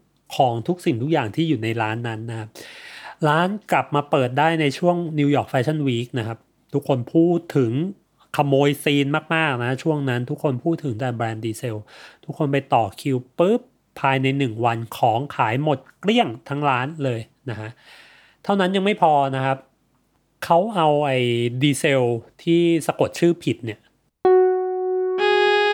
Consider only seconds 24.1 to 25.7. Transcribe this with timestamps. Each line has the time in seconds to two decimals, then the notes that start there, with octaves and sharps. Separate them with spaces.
24.25 F#4
25.19 G#4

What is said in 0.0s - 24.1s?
ของทุกสิ่งทุกอย่างที่อยู่ในร้านนั้นนะครับ ร้านกลับมาเปิดได้ในช่วง New York Fashion Week นะครับ ทุกคนพูดถึงขโมยซีนมากๆนะ ช่วงนั้นทุกคนพูดถึงแต่แบรนด์ดีเซลทุกคนไปต่อคิวปุ๊บ ภายใน 1 วันของขายหมดเกลี้ยงทั้งร้านเลยนะฮะ เท่านั้นยังไม่พอนะครับเขาเอาไอ้ Deisel ที่สะกดชื่อผิดเนี่ย